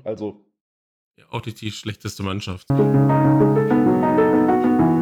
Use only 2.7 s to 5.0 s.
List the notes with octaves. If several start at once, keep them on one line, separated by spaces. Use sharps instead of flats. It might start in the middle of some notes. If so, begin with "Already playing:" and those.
Already playing: C#3
G#3
C#3
D#4
C#3
G#3
A4
B3
F#3
D#4
A4
B3
F#4
B3
E3